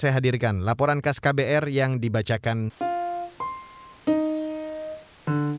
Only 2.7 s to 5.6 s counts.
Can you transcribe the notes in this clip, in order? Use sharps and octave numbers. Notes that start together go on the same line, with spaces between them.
F4
C6
D#4
D3